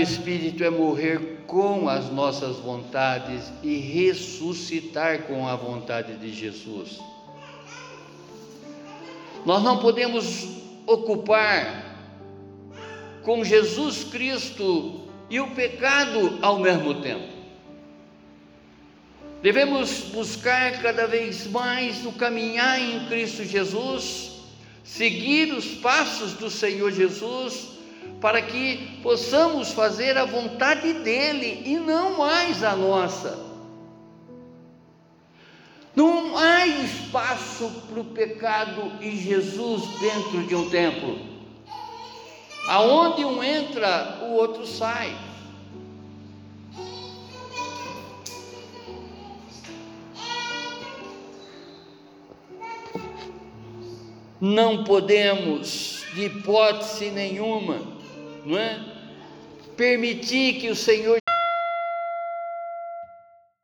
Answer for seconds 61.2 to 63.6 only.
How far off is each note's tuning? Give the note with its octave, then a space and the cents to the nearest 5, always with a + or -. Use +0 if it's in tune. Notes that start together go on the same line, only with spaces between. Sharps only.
F5 -35